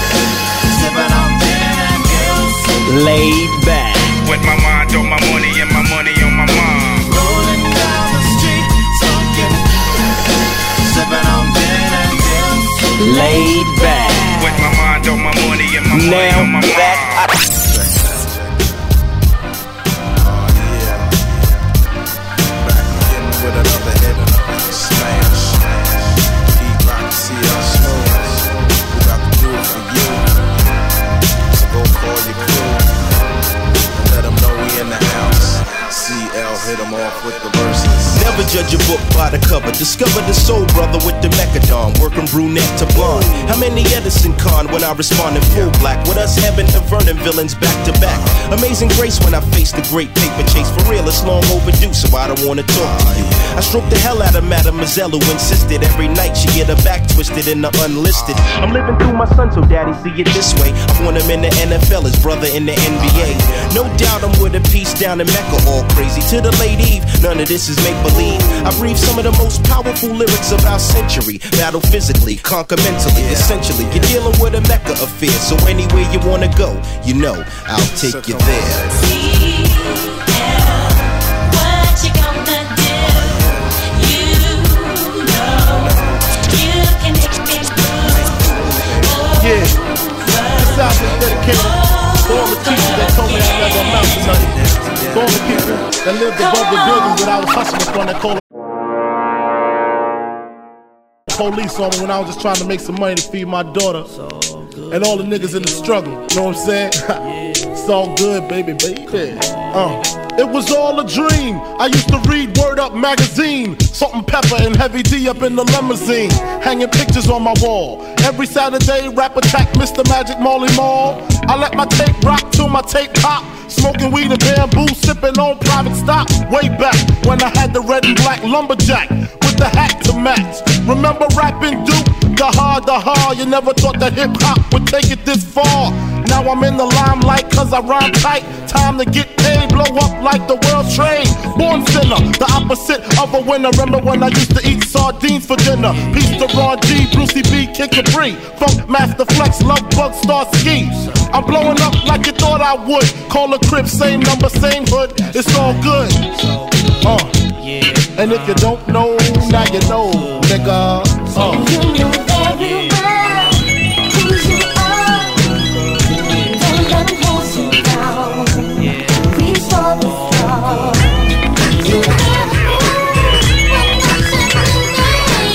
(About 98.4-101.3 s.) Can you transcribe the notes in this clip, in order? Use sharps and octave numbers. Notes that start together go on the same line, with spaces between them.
D2 A#2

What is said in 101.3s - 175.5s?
the police on me when I was just trying to make some money to feed my daughter. And all the niggas in the struggle, you know what I'm saying? it's all good, baby, baby. Uh. It was all a dream. I used to read Word Up magazine. Salt-N-Pepa and Heavy D up in the limousine. Hanging pictures on my wall. Every Saturday, rap attack Mr. Magic Marley Marl. I let my tape rock till my tape pop. Smoking weed and bamboo, sipping on private stock. Way back when I had the red and black lumberjack with the hat to match. Remember rapping Duke? The hard, the hard. You never thought that hip hop would take it this far. Now I'm in the limelight cause I rhyme tight. Time to get paid, blow up like the world's trade. Born sinner, the opposite of a winner. Remember when I used to eat sardines for dinner? Peace to Ron G, Brucey B, Kid Capri, Funkmaster Flex, Lovebug, Star Ski. I'm blowing up like you thought I would. Call a crib, same number, same hood. It's all good. Uh. And if you don't know, now you know, nigga. Uh.